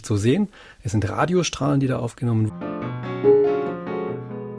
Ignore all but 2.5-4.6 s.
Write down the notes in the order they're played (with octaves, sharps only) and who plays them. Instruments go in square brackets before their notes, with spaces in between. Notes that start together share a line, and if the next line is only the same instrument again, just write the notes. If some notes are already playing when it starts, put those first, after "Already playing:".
Already playing: [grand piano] F2
F3 A3 D4
B2
F#3 C#4
[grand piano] D3 [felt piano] G#4
[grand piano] F#3 C#4 F4
F3
G#3 C#4 F#4 A4
B2
G#3 B3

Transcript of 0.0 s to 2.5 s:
so sehen. Es sind Radiostrahlen, die da aufgenommen